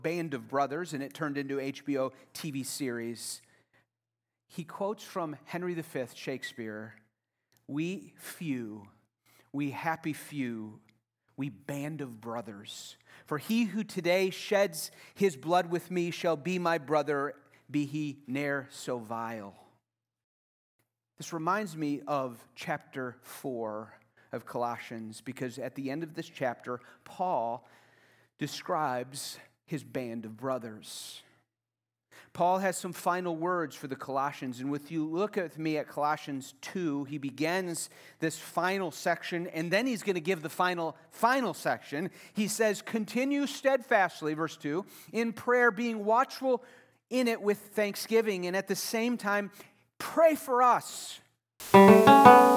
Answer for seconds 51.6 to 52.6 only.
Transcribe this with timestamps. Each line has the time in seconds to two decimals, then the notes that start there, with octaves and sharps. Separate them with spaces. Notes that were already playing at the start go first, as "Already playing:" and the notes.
51.74 G3
51.88 A3
52.07 C#4
52.25 B3